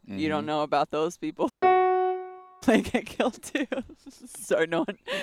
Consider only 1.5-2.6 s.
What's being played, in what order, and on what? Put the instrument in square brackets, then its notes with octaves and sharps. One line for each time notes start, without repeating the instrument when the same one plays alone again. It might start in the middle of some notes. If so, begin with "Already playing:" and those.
[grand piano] F#4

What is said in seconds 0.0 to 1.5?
Mm-hmm. You don't know about those people.